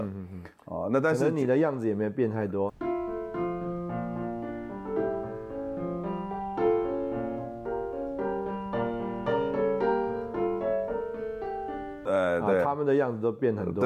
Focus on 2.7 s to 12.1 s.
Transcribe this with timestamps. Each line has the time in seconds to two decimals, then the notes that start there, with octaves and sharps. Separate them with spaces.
2.81 E4 F4
3.07 A3
3.34 F3 F4
3.61 F3
3.89 A#2
4.16 A#2
4.42 D4
4.69 G3
4.85 A4
4.96 A2 E4 G4
5.23 A2
5.50 C#4
5.77 F3
6.04 G3
6.31 G4
6.57 A2 F4 A4
6.85 C#4
7.11 A#2
7.38 A#2
7.65 F4 G4 A#4
7.93 C#4
8.18 G3 G4 A#4
8.46 G3
8.73 A#2 A#4 D5
9.00 G3
9.26 C#3 A#4 D5
9.53 G3 A4 C#5
9.80 A#3 G4 A#4
10.07 A2
10.34 G3 F4 A4
10.61 A4 C#5 E5
10.88 A3 A#4 D5
11.14 A3
11.42 G4
11.68 D4